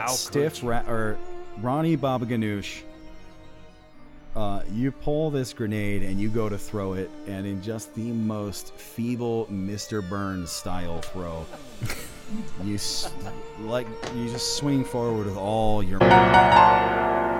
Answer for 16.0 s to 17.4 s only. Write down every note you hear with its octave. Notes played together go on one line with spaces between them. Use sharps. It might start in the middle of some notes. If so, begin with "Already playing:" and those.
Already playing: C2 A#2 F#3 C4
F#5 A#5
F#5 A#5
A#5
A5 C6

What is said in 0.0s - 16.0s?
stiff ra- or Ronnie Baba Ganoush. Uh, you pull this grenade and you go to throw it, and in just the most feeble Mr. Burns style throw, you s- like you just swing forward with all your